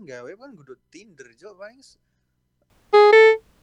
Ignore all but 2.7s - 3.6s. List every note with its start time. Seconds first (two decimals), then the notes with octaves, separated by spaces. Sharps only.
2.93 G#4
3.13 A4